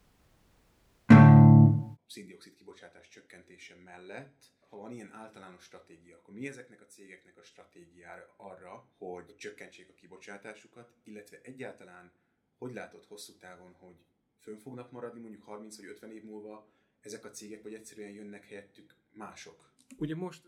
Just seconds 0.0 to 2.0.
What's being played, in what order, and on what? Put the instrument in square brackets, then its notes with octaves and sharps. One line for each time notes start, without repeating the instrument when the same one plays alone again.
[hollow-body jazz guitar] A2 D3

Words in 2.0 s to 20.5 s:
szindioxid kibocsátás csökkentése mellett, ha van ilyen általános stratégia, akkor mi ezeknek a cégeknek a stratégiára arra, hogy csökkentsék a kibocsátásukat, illetve egyáltalán hogy látod hosszú távon, hogy fönn fognak maradni mondjuk 30 vagy 50 év múlva ezek a cégek, vagy egyszerűen jönnek helyettük mások? Ugye most,